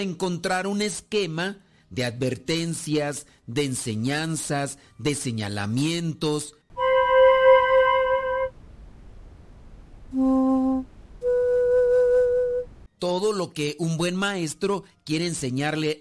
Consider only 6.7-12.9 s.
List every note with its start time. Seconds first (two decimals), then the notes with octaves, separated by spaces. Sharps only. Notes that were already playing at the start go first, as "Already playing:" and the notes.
6.77 C5 B5
10.11 C4
11.23 B4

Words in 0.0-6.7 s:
encontrar un esquema de advertencias, de enseñanzas, de señalamientos,